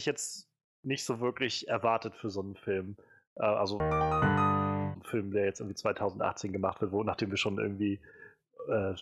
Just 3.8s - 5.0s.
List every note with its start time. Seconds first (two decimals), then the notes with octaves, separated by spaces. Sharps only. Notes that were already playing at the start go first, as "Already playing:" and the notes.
Already playing: D#2 D#3
3.91 D6
4.01 G5
4.11 D#6
4.22 G2 D3 F#6
4.37 D#6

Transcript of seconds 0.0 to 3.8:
ich jetzt nicht so wirklich erwartet für so einen Film. Äh, also